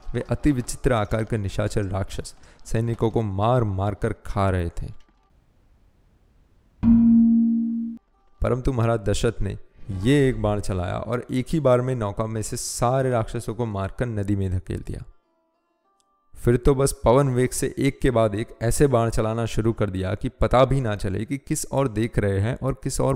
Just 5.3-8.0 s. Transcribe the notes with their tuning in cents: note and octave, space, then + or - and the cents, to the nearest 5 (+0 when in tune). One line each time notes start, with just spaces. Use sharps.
A#3 -25 D4 -15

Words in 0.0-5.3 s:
वे अति विचित्र आकार के निशाचर राक्षस सैनिकों को मार मार कर खा रहे थे।